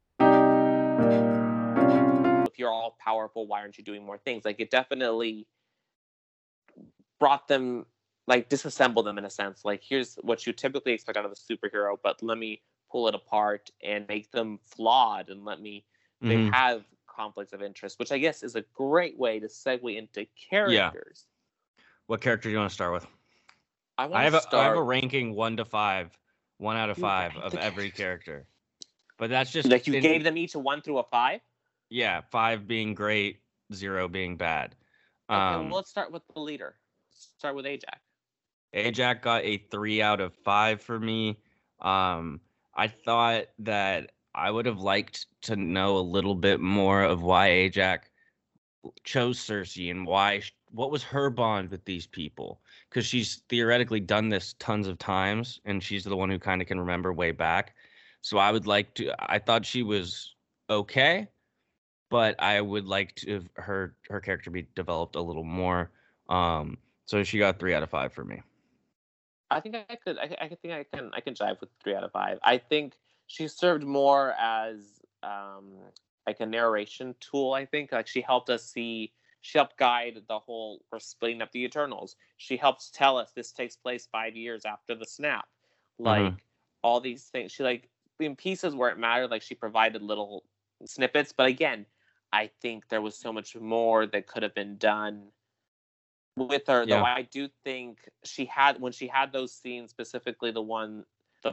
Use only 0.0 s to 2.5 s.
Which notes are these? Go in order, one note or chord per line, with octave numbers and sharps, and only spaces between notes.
C3 G3 D#4 G4
A#2 G3
C3 G3 C#4 F4
C#4 F4
F4